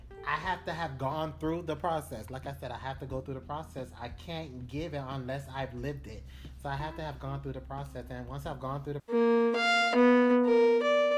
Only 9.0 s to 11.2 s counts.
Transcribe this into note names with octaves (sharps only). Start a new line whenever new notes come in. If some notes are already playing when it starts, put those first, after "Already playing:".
A#3
F5
B3
A#4
D5